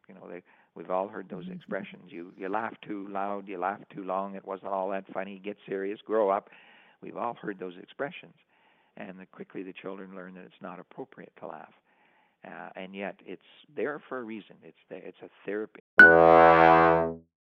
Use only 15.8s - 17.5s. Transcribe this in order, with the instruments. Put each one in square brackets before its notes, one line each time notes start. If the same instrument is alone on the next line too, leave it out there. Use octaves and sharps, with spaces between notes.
[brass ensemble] E2 [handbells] F#6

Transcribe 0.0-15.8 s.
You know, they, we've all heard those expressions. You you laugh too loud, you laugh too long, it wasn't all that funny. Get serious, grow up. We've all heard those expressions, and the, quickly the children learn that it's not appropriate to laugh. Uh, and yet, it's there for a reason. It's there, it's a therapy.